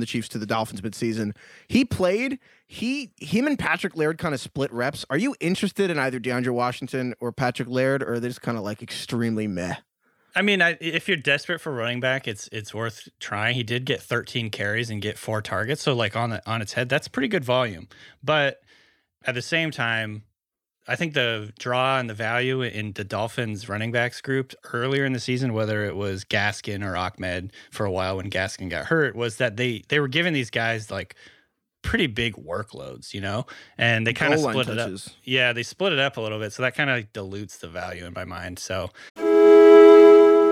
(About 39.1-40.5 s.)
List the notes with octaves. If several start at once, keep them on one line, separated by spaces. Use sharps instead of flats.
E4 G#4